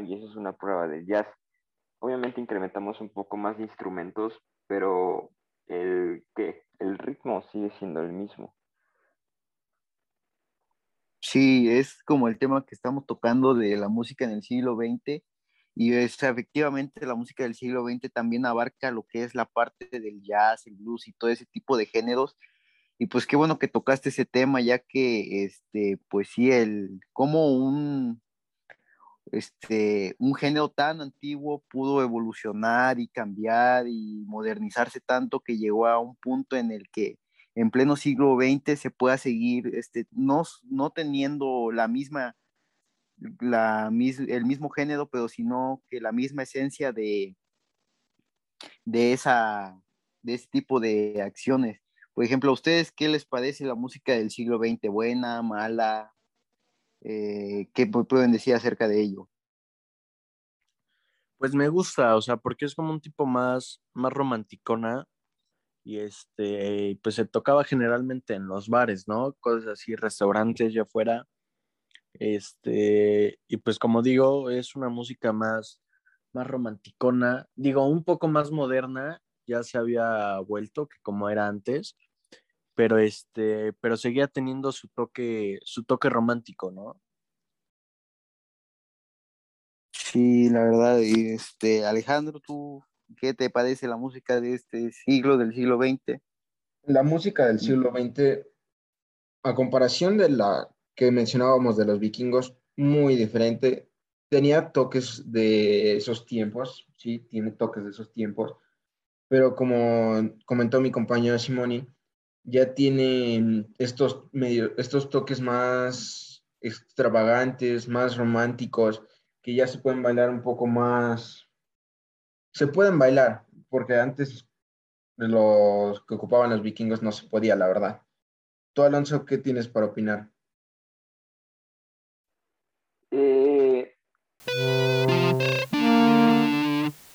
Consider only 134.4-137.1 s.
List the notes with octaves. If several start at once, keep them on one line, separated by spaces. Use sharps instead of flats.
C3 B4
F3 F4
C5 C#5
D3 A#3 D4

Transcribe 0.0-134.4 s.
Y eso es una prueba de jazz. Obviamente incrementamos un poco más de instrumentos, pero el, ¿qué? el ritmo sigue siendo el mismo. Sí, es como el tema que estamos tocando de la música en el siglo XX y es, efectivamente la música del siglo XX también abarca lo que es la parte del jazz, el blues y todo ese tipo de géneros. Y pues qué bueno que tocaste ese tema, ya que, este, pues sí, el, como un, este, un género tan antiguo pudo evolucionar y cambiar y modernizarse tanto que llegó a un punto en el que en pleno siglo XX se pueda seguir, este, no, no teniendo la misma, la, el mismo género, pero sino que la misma esencia de, de, esa, de ese tipo de acciones. Por ejemplo, ¿a ustedes qué les parece la música del siglo XX? ¿Buena, mala? Eh, ¿Qué pueden decir acerca de ello? Pues me gusta, o sea, porque es como un tipo más, más romanticona y este, pues se tocaba generalmente en los bares, ¿no? Cosas así, restaurantes ya afuera. Este, y pues como digo, es una música más, más romanticona, digo, un poco más moderna, ya se había vuelto que como era antes, pero este, pero seguía teniendo su toque, su toque romántico, ¿no? Sí, la verdad, y este, Alejandro, ¿tú qué te parece la música de este siglo, del siglo XX? La música del siglo XX, a comparación de la que mencionábamos de los vikingos, muy diferente. Tenía toques de esos tiempos, sí, tiene toques de esos tiempos, pero como comentó mi compañero Simoni, ya tiene estos, medio, estos toques más extravagantes, más románticos, que ya se pueden bailar un poco más, se pueden bailar, porque antes los que ocupaban los vikingos no se podía, la verdad. Tú, Alonso, ¿qué tienes para opinar? Eh,